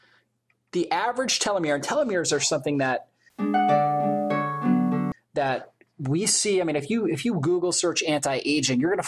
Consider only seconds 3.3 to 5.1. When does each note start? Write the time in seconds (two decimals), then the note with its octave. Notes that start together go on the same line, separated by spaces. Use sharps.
3.38 G#3 D4
3.54 F#5
3.68 D3 D5
4.00 G#3 D4
4.30 D3 C#5
4.61 F#3 B3 D4
4.92 D3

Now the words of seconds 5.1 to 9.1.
that we see i mean if you if you google search anti-aging you're going to